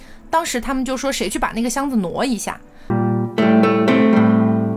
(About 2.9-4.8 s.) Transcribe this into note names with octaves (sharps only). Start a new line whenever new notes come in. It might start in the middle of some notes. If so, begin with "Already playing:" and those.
Already playing: A#2 G3
A2 G3 A3
A3
A3 C4
A2 G3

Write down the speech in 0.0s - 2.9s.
当时他们就说谁去把那个箱子挪一下，